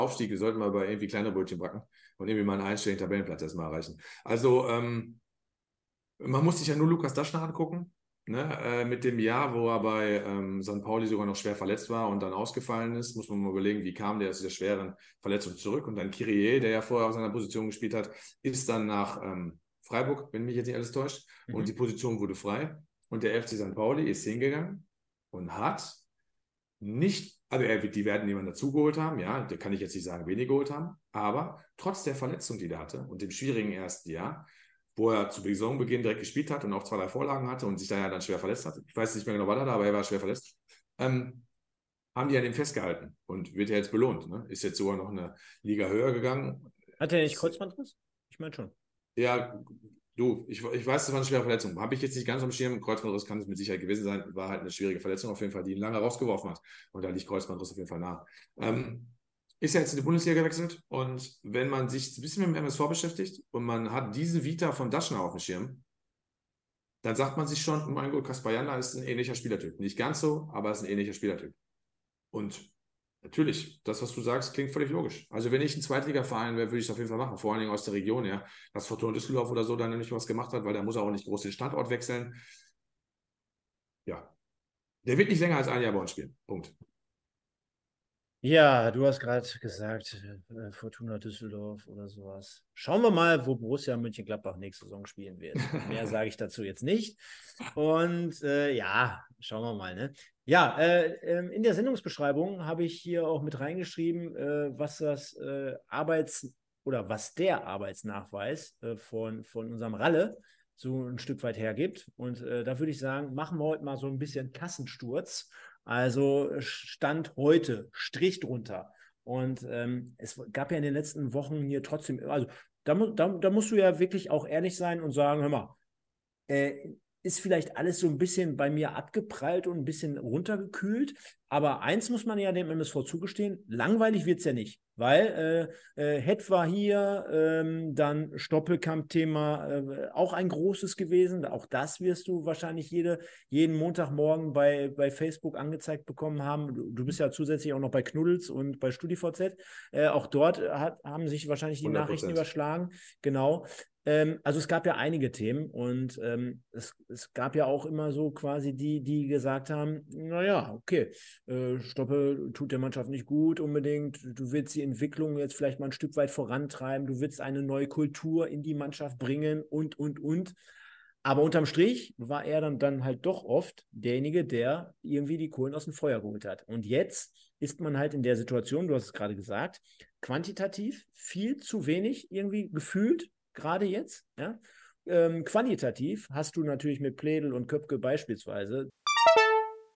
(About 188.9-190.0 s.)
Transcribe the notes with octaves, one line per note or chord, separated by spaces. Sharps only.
D6
A#5
E5
A4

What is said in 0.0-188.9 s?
Aufstieg. Wir sollten mal bei irgendwie kleine Brötchen backen und irgendwie mal einen einstelligen Tabellenplatz erstmal erreichen. Also, ähm, man muss sich ja nur Lukas Daschner angucken. Ne, äh, mit dem Jahr, wo er bei ähm, St. Pauli sogar noch schwer verletzt war und dann ausgefallen ist, muss man mal überlegen, wie kam der aus dieser schweren Verletzung zurück. Und dann Kyrie, der ja vorher auf seiner Position gespielt hat, ist dann nach ähm, Freiburg, wenn mich jetzt nicht alles täuscht, mhm. und die Position wurde frei. Und der FC St. Pauli ist hingegangen und hat nicht, also er, die werden jemanden dazugeholt haben, ja, der kann ich jetzt nicht sagen, wenig geholt haben, aber trotz der Verletzung, die er hatte und dem schwierigen ersten Jahr, wo er zu Saisonbeginn direkt gespielt hat und auch zwei, drei Vorlagen hatte und sich da ja dann schwer verletzt hat. Ich weiß nicht mehr genau, was er da, aber er war schwer verletzt. Ähm, haben die an ihm festgehalten und wird ja jetzt belohnt. Ne? Ist jetzt sogar noch eine Liga höher gegangen. Hat er nicht Kreuzbandriss? Ich meine schon. Ja, du, ich, ich weiß, das war eine schwere Verletzung. Habe ich jetzt nicht ganz am Schirm. Kreuzbandriss kann es mit Sicherheit gewesen sein. War halt eine schwierige Verletzung auf jeden Fall, die ihn lange rausgeworfen hat. Und da liegt Kreuzbandriss auf jeden Fall nah. Ähm, ist ja jetzt in die Bundesliga gewechselt und wenn man sich ein bisschen mit dem MSV beschäftigt und man hat diese Vita von Daschner auf dem Schirm, dann sagt man sich schon, mein Gott, Kaspar Janda ist ein ähnlicher Spielertyp. Nicht ganz so, aber ist ein ähnlicher Spielertyp. Und natürlich, das, was du sagst, klingt völlig logisch. Also wenn ich ein Zweitligaverein wäre, würde ich es auf jeden Fall machen, vor allen Dingen aus der Region, ja. Dass Fortuna Düsseldorf oder so dann nämlich was gemacht hat, weil da muss er auch nicht groß den Standort wechseln. Ja. Der wird nicht länger als ein Jahr bei uns spielen. Punkt. Ja, du hast gerade gesagt, äh, Fortuna Düsseldorf oder sowas. Schauen wir mal, wo Borussia Mönchengladbach nächste Saison spielen wird. Mehr sage ich dazu jetzt nicht. Und äh, ja, schauen wir mal. Ne? Ja, äh, ähm, in der Sendungsbeschreibung habe ich hier auch mit reingeschrieben, äh, was das äh, Arbeits- oder was der Arbeitsnachweis äh, von, von unserem Ralle so ein Stück weit hergibt. Und da würde ich sagen, machen wir heute mal so ein bisschen Kassensturz also Stand heute, Strich drunter. Und ähm, es gab ja in den letzten Wochen hier trotzdem, also da, da, da musst du ja wirklich auch ehrlich sein und sagen, hör mal, äh, ist vielleicht alles so ein bisschen bei mir abgeprallt und ein bisschen runtergekühlt. Aber eins muss man ja dem MSV zugestehen, langweilig wird es ja nicht. Weil äh, äh, Het war hier, ähm, dann Stoppelkamp-Thema äh, auch ein großes gewesen. Auch das wirst du wahrscheinlich jede, jeden Montagmorgen bei, bei Facebook angezeigt bekommen haben. Du, du bist ja zusätzlich auch noch bei Knuddels und bei StudiVZ. Äh, auch dort hat, haben sich wahrscheinlich die 100%. Nachrichten überschlagen. Genau. Ähm, also es gab ja einige Themen und ähm, es, es, gab ja auch immer so quasi die, die gesagt haben, naja, okay, äh, Stoppe tut der Mannschaft nicht gut unbedingt, du willst die Entwicklung jetzt vielleicht mal ein Stück weit vorantreiben, du willst eine neue Kultur in die Mannschaft bringen und, und, und. Aber unterm Strich war er dann, dann halt doch oft derjenige, der irgendwie die Kohlen aus dem Feuer geholt hat. Und jetzt ist man halt in der Situation, du hast es gerade gesagt, quantitativ viel zu wenig irgendwie gefühlt gerade jetzt. Ja? Ähm, qualitativ hast du natürlich mit Pledel und Köpke beispielsweise